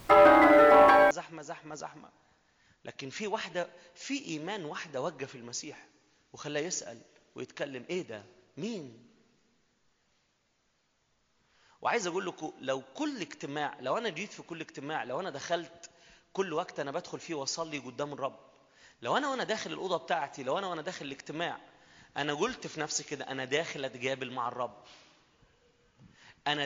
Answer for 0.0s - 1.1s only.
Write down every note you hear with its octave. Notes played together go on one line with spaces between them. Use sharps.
G3 E4 G#4 D5
C#4 D#4 E4 F#5
D4 E4 F#5 B5
A4
G3 A3 C#4
A#4 G5 G#5 C#6